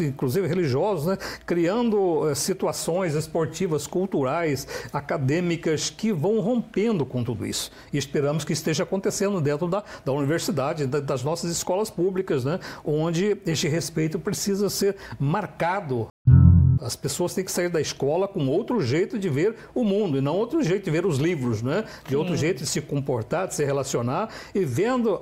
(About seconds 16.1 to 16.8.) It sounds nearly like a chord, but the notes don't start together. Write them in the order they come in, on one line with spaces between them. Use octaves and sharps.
C3 F2 E3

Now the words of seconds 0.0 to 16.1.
inclusive religiosos, né, criando é, situações esportivas, culturais, acadêmicas que vão rompendo com tudo isso. E esperamos que esteja acontecendo dentro da, da universidade, da, das nossas escolas públicas, né, onde este respeito respeito precisa ser marcado.